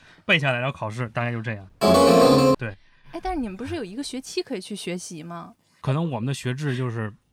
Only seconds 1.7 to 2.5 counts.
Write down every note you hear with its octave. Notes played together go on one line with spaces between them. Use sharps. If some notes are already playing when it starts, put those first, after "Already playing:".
F2 F#3 G#3 E4
A#3 C#4 B4 C#6
F3 A3 A#3 C4
D2 C#3 B3 C4
C4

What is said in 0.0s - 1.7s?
背下来，然后考试，大概就这样。